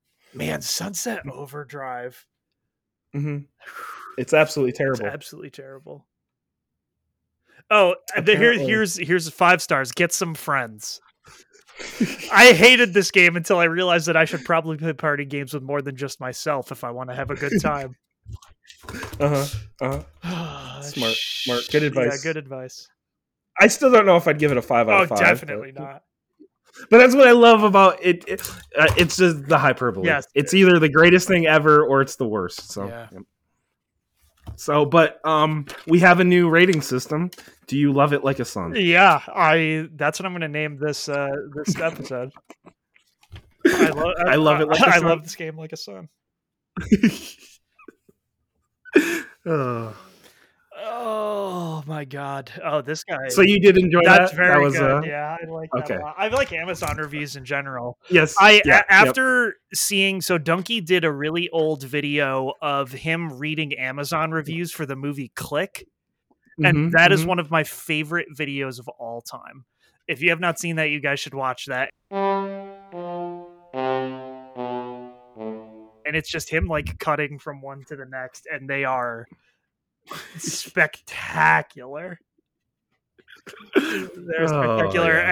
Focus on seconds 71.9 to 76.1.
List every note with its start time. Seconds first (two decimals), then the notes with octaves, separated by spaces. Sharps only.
72.12 G3
72.93 F3
73.74 C3
74.56 B2
75.37 A2